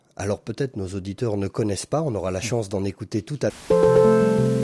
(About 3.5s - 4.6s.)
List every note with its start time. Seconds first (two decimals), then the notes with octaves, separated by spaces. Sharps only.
3.70 F3 A4 C5
3.83 A4 C5
3.88 C3
3.96 A4 C5
4.04 A3
4.21 G3
4.38 C3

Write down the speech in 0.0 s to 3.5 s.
Alors peut-être nos auditeurs ne connaissent pas, on aura la chance d'en écouter tout à